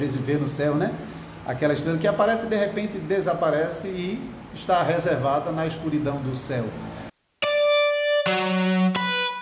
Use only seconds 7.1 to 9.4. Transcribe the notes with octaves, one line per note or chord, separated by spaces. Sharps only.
D5
F#3
B4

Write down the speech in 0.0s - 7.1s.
vezes vê no céu, né? Aquela estrela que aparece de repente desaparece e está reservada na escuridão do céu.